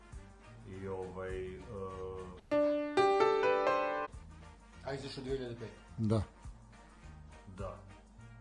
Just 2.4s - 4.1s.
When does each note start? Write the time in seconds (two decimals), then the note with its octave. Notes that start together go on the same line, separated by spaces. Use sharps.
2.51 D4
2.97 G4
3.20 A4
3.43 B4
3.67 C5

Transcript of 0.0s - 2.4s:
I ovaj, uh,